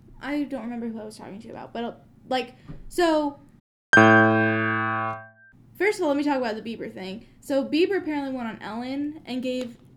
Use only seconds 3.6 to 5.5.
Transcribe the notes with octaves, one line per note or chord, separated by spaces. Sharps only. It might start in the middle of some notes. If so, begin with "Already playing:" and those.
A2 G6